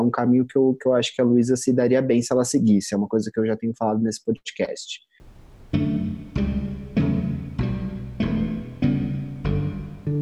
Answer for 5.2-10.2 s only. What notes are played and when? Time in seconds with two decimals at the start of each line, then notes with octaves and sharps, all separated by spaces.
5.73 F#2 D3 A3
6.35 C#2 C#3 G3
6.97 E2 C#3 F#3 A3
7.58 B1 B2 G3
8.20 E1 E2 B2 A3
8.82 D2 C#3 G3 B3
9.44 G1 F#2 D3
10.07 D3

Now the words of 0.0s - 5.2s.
um caminho que eu, que eu acho que a Luísa se daria bem se ela seguisse. É uma coisa que eu já tenho falado nesse podcast.